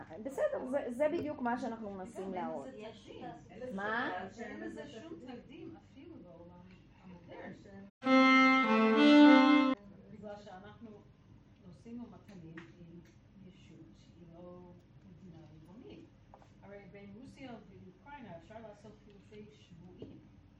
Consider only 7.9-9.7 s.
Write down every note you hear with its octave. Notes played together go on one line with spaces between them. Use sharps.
C4
A3
D4
C4